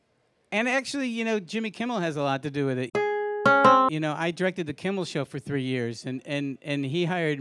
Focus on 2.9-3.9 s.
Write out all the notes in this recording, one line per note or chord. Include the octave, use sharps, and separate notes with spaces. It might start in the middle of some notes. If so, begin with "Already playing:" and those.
G#4
C#4
C4